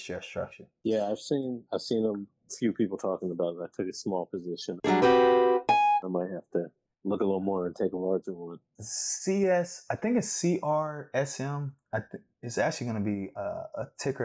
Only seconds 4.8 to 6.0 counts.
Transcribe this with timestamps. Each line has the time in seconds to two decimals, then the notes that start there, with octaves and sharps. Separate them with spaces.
4.84 F#3 G3 D4 G#4
5.02 C4 F#4 G4 B4
5.69 G#5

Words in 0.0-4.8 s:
share structure. Yeah i've seen i've seen a few people talking about it. I took a small position.